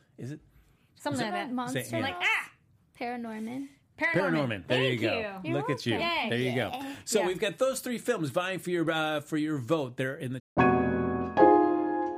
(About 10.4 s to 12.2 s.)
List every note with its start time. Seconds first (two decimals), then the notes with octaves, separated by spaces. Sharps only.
10.57 F1 B2 F#5 C#6 G#6 D#7
11.37 D#4 F4 G#4 C5 G#5